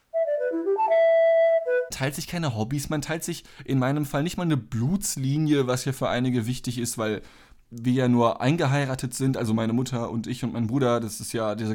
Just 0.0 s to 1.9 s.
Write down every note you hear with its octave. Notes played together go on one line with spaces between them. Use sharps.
E5
D5
B4
E4
G4
A5
E5
B4